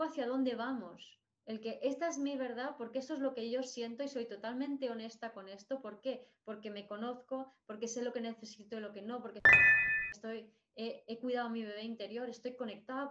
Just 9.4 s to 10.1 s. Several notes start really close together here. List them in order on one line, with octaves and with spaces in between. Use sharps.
A6 B6 D#7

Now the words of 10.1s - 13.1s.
estoy, he cuidado a mi bebé interior, estoy conectada